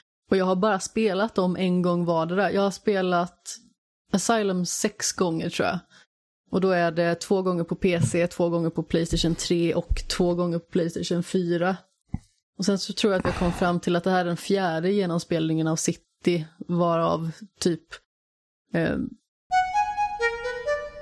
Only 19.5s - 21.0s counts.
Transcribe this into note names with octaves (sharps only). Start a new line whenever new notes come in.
F#5
G#5
G#5
A#4
B4
D5